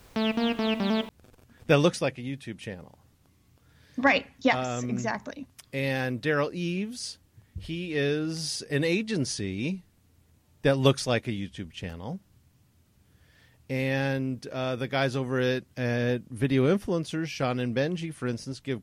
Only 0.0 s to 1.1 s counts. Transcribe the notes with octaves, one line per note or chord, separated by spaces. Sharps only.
A3
A#3
A3
G3
A3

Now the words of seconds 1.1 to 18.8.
that looks like a YouTube channel. Right. Yes. Um, exactly. And Derral Eves he is an agency that looks like a YouTube channel. And uh, the guys over at, at Video Influencers, Sean and Benji, for instance, give